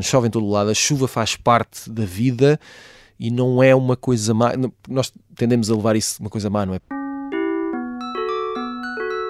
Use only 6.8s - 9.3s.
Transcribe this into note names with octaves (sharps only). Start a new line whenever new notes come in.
C#4
E4 G4
B3
E6
F#4 A4
D6
B3 E6
F#6
F#4 A4
E6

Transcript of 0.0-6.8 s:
chove em todo lado. A chuva faz parte da vida e não é uma coisa má. Nós tendemos a levar isso uma coisa má, não é?